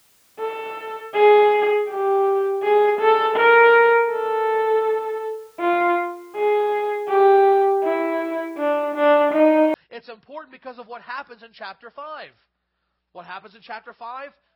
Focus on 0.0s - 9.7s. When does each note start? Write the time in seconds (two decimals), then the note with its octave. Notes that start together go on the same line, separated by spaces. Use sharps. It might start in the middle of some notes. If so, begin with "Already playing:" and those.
0.40 A4
1.15 G#4
1.89 G4
2.63 G#4
3.00 A4
3.37 A#4
4.11 A4
5.60 F4
6.35 G#4
7.09 G4
7.83 E4
8.58 D4
8.95 D4
9.32 D#4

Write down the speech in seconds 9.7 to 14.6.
It's important because of what happens in chapter 5. What happens in chapter 5?